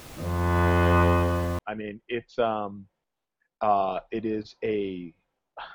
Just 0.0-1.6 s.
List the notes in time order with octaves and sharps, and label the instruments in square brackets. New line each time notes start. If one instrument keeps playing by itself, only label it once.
[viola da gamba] F2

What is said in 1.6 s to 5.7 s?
I mean, it's um uh, it is a